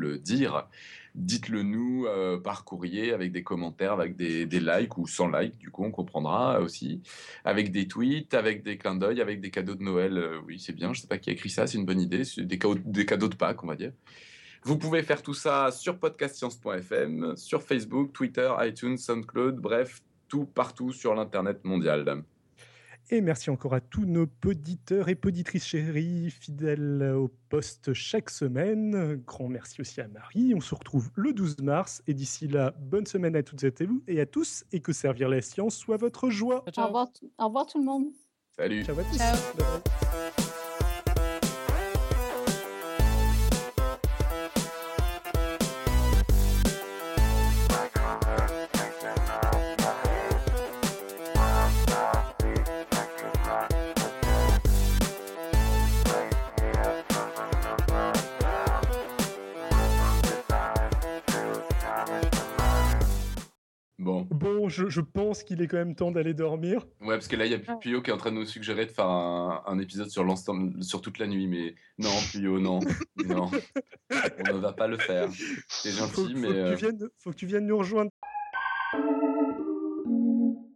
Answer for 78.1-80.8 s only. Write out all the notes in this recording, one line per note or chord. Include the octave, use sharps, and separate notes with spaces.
G#5
G5 A5 A#5 C6 C#6 G6
C#4 D4 A4 E5 A5
D#4 G4
A#3 C#4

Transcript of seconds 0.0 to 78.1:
le dire. Dites-le nous euh, par courrier avec des commentaires, avec des, des likes ou sans likes, du coup on comprendra aussi, avec des tweets, avec des clins d'œil, avec des cadeaux de Noël. Euh, oui, c'est bien. Je sais pas qui a écrit ça, c'est une bonne idée. Des cadeaux, des cadeaux de Pâques, on va dire. Vous pouvez faire tout ça sur podcastscience.fm, sur Facebook, Twitter, iTunes, SoundCloud, bref, tout partout sur l'internet mondial. Et merci encore à tous nos poditeurs et poditrices chéris, fidèles au poste chaque semaine. Grand merci aussi à Marie. On se retrouve le 12 mars. Et d'ici là, bonne semaine à toutes et à vous- et à tous. Et que servir la science soit votre joie. Ciao, ciao. Au revoir, au revoir tout le monde. Salut Ciao à tous. Ciao. Bon, je, je pense qu'il est quand même temps d'aller dormir. ouais, parce que là, il y a Puyo qui est en train de nous suggérer de faire un, un épisode sur l'ensemble, sur toute la nuit, mais non, Puyo, non, non, on ne va pas le faire. C'est Faut, gentil, faut mais que euh, tu viennes, faut que tu viennes nous rejoindre